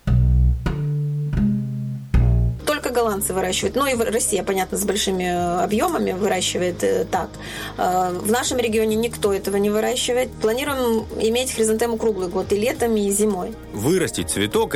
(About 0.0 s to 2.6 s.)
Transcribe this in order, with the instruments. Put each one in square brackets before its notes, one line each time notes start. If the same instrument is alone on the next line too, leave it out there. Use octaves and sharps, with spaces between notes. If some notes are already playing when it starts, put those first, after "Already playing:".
[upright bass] B1
D3
C3 G#3
A#1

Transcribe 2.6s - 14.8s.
только голландцы выращивают. Ну и Россия, понятно, с большими объемами выращивает э, так. Э, в нашем регионе никто этого не выращивает. Планируем иметь хризантему круглый год и летом, и зимой. Вырастить цветок–